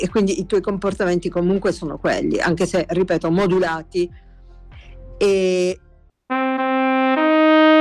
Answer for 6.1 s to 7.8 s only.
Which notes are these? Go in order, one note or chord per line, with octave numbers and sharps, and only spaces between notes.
C4
C4
D#4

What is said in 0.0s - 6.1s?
E quindi i tuoi comportamenti comunque sono quelli, anche se, ripeto, modulati. E